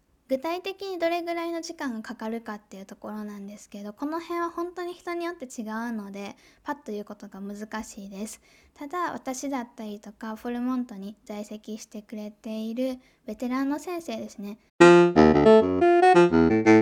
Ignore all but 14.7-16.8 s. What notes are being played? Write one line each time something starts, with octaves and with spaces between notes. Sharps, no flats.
F3
D#2
D2
A3
F#2
F4
F#4
F3
E2
A2
A2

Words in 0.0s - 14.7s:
具体的にどれぐらいの時間がかかるかっていうところなんですけどこの辺は本当に人によって違うのでパッと言うことが難しいです。ただ私だったりとかフォルモントに在籍してくれているベテランの先生ですね。